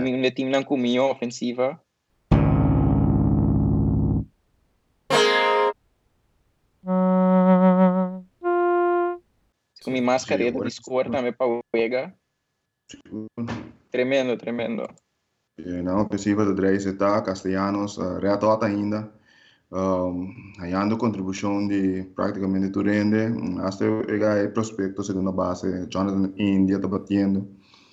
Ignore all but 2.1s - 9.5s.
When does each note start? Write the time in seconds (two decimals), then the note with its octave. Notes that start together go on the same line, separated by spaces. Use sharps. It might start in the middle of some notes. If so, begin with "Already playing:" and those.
2.31 G#1 C#2 A#2
5.10 G#3 A#3 C4
6.86 F#3
8.44 F4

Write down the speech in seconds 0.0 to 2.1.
yeah. um time não comigo ofensiva.